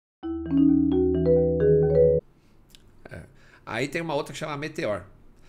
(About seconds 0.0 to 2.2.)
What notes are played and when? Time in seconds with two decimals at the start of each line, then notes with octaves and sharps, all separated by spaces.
0.23 D#2 E4
0.46 E3 C#4
0.57 D#4
0.69 D#2
0.92 D#2 F#4
1.14 E3
1.26 B4
1.37 D#2
1.60 D#3 G#4
1.83 D#2
1.90 C#5
1.95 B4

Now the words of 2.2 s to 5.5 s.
É. Aí tem uma outra que chama Meteor.